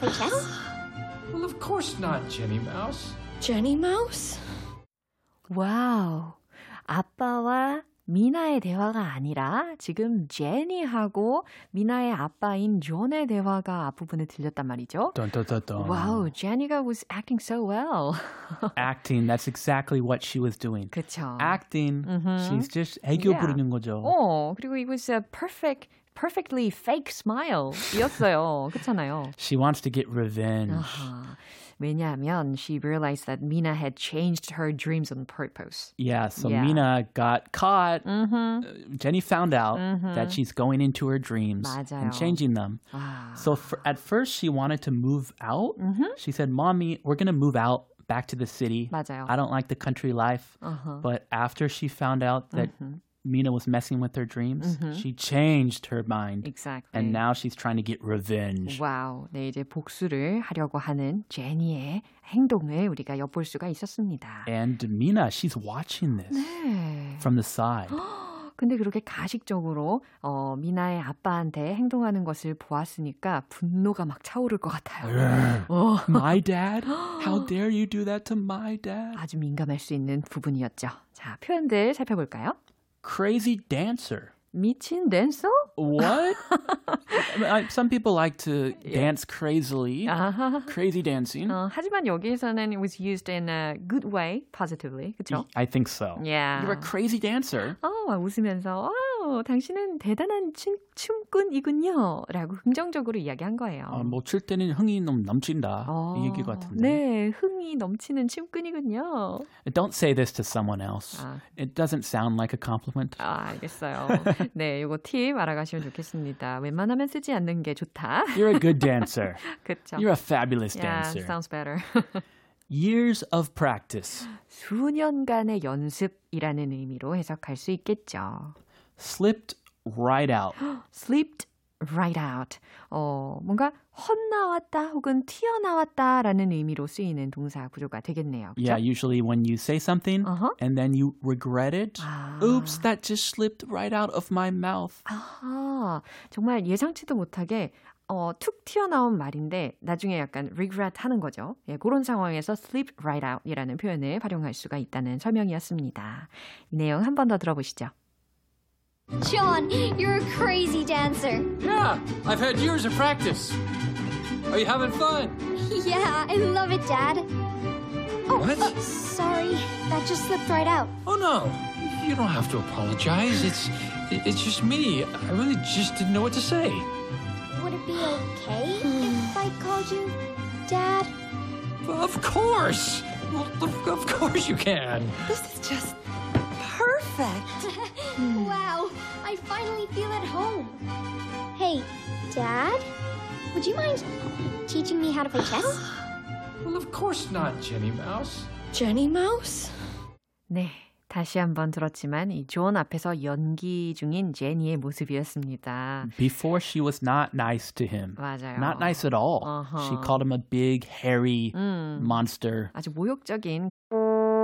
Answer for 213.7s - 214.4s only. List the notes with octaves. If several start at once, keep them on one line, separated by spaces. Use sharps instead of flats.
A3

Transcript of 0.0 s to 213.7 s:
play chess? Well, of course not, Jenny Mouse. Jenny Mouse? 와우. 아빠와 미나의 대화가 아니라 지금 제니하고 미나의 아빠인 존의 대화가 앞부분에 들렸단 말이죠. Dun. 와우, 제니가 was acting so well. Acting, that's exactly what she was doing. 그쵸. Acting, she's just 애교 Yeah. 부리는 거죠. 어, 그리고 it was a perfect, perfectly fake smile 이었어요. 그렇잖아요. She wants to get revenge. 아하. 왜냐하면 she realized that Mina had changed her dreams on purpose. Yeah, so Yeah. Mina got caught. Uh, Jenny found out that she's going into her dreams 맞아요. and changing them. 아, So for, at first she wanted to move out. She said, "Mommy, we're going to move out back to the city. 맞아요. I don't like the country life." Uh-huh. But after she found out that Mina was messing with her dreams, she changed her mind. exactly. And now she's trying to get revenge. 와우, 네 이제 복수를 하려고 하는 제니의 행동을 우리가 엿볼 수가 있었습니다. And Mina, she's watching this 네. from the side. 근데 그렇게 가식적으로 어, 미나의 아빠한테 행동하는 것을 보았으니까 분노가 막 차오를 것 같아요. 어, my dad? How dare you do that to my dad? 아주 민감할 수 있는 부분이었죠. 자, 표현들 살펴볼까요? Crazy dancer. 미친 댄서? What? I mean, I- some people like to dance crazily. 아하. Crazy dancing. 어, 하지만 여기에서는 it was used in a good way, positively. 그렇죠? I think so. Yeah. You're a crazy dancer. 어, 막 웃으면서 와우, 당신은 대단한 춤, 춤꾼이군요. 라고 긍정적으로 이야기한 거예요. 아, 뭐출 때는 흥이 너무 넘친다. 어, 이 얘기 같은데. 네, 흥이 넘치는 춤꾼이군요. Don't say this to someone else. 아. It doesn't sound like a compliment. 아, 알겠어요. 네, 요거 팁 알아가시면 좋겠습니다. 웬만하면 쓰지 않는 게 좋다. You're a good dancer. 그쵸? You're a fabulous yeah, dancer. sounds better. Years of practice. 수년간의 연습이라는 의미로 해석할 수 있겠죠. Slipped right out. slipped right out. 어, 뭔가 헛나왔다 혹은 튀어나왔다라는 의미로 쓰이는 동사 구조가 되겠네요. 그죠? Yeah, usually when you say something Uh-huh. and then you regret it. 아. Oops, that just slipped right out of my mouth. 아하, 정말 예상치도 못하게 어, 툭 튀어나온 말인데 나중에 약간 regret 하는 거죠. 예, 그런 상황에서 sleep right out 이라는 표현을 활용할 수가 있다는 설명이었습니다. 이 내용 한번더 들어보시죠. John, you're a crazy dancer. Yeah, I've had years of practice. Are you having fun? Yeah, I love it, Dad. Oh, What? uh, sorry, that just slipped right out. Oh no, you don't have to apologize. It's it's just me. I really just didn't know what to say. Would it be okay if I called you Dad? Of course. Of, of course you can. This is just perfect. Wow, I finally feel at home. Hey, Dad? Would you mind teaching me how to play chess? Well, of course not, Jenny Mouse. Jenny Mouse? 네. 다시 한번 들었지만 이존 앞에서 연기 중인 제니의 모습이었습니다. Before she was not nice to him. 맞아요. Not nice at all. Uh-huh. She called him a big, hairy monster. 아주 모욕적인